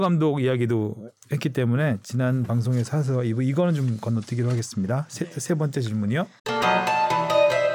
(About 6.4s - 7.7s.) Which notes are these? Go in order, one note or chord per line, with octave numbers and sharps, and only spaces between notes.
A#3 A4
F3 F#3 B4 D#5
A5
E3
D#5
C5 E5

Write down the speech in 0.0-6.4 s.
감독 이야기도 했기 때문에 지난 방송에 사서 이거 이거는 좀 건너뛰기로 하겠습니다. 세, 세 번째 질문이요.